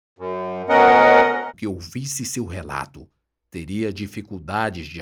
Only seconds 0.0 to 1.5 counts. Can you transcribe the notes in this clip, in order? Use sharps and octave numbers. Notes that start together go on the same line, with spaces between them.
F#2
D2 B3 C#4 A#4 D#5 F#5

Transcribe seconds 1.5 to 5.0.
que ouvisse seu relato teria dificuldades de